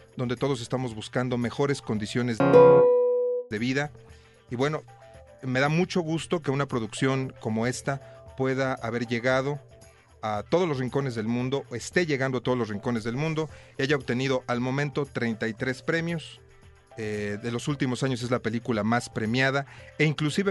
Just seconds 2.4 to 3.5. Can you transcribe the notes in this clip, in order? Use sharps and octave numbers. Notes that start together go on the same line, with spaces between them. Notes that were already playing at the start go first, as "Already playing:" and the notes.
Already playing: E2 C#3 F3
B4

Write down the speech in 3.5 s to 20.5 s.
de vida. Y bueno, me da mucho gusto que una producción como esta pueda haber llegado a todos los rincones del mundo, esté llegando a todos los rincones del mundo y haya obtenido al momento 33 premios eh, de los últimos años es la película más premiada e inclusive